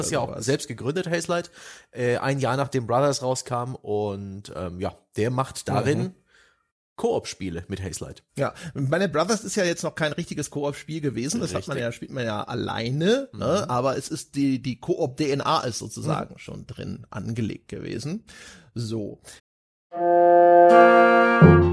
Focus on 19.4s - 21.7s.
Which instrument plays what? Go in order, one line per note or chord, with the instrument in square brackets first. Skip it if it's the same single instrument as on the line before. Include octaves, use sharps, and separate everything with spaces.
[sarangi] F3
[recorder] A#3
[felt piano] F2